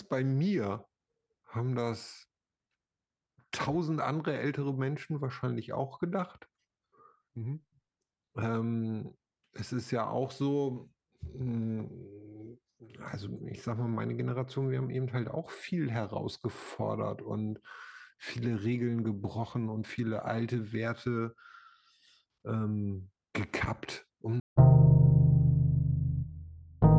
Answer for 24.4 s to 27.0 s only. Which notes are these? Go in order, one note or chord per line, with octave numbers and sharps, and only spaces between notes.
E1 C3 D#3
A1 D#3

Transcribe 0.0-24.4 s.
bei mir haben das tausend andere ältere Menschen wahrscheinlich auch gedacht. Mhm. Ähm, es ist ja auch so, mh, also ich sag mal, meine Generation, wir haben eben halt auch viel herausgefordert und viele Regeln gebrochen und viele alte Werte ähm, gekappt, um